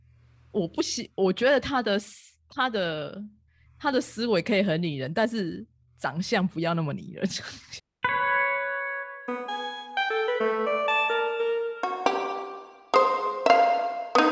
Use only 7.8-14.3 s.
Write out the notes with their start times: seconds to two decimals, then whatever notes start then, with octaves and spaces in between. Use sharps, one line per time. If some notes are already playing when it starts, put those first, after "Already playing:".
8.05 B4 C#5
9.28 B3
9.48 G#5
9.97 G5
10.10 A4
10.28 B4
10.40 A3
10.66 D5
10.88 A5
11.10 A#4
11.39 A#4
11.83 F#4
12.06 G4
12.94 G#3 C5
13.46 E5 F5
14.15 B3 D#4